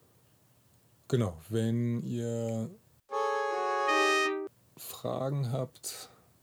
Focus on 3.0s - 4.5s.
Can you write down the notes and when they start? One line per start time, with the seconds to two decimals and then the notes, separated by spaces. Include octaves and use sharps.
3.12 G#4 A4 C#5
3.51 F#4
3.88 D#4 G4 D#5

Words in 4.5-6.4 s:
Fragen habt,